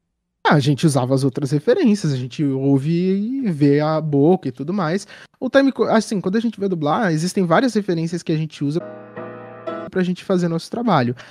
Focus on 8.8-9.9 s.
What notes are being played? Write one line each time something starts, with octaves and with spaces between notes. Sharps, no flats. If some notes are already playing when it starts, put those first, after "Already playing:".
Already playing: A#1 A#2 G#3 B3 D#4
A#1 A#2 G#3 B3
A#2 G#3 B3 E4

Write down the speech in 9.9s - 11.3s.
pra gente fazer nosso trabalho.